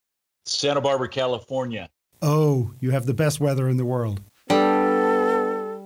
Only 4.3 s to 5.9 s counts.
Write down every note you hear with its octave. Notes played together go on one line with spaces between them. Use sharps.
G3 B3 D4 A4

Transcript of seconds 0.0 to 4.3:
Santa Barbara, California. Oh, you have the best weather in the world.